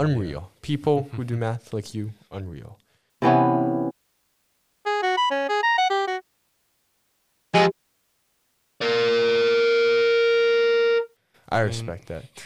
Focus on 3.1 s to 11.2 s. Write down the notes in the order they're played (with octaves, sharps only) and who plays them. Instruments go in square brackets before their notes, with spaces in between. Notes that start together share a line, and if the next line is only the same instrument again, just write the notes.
[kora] C3 E3 B3 C#4
[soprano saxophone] G#4
F#4
B5
C#4
G#4
A#5
F#5
G4
F#4
[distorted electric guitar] F2 [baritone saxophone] G#3 [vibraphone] G4
[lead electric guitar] A#4 D5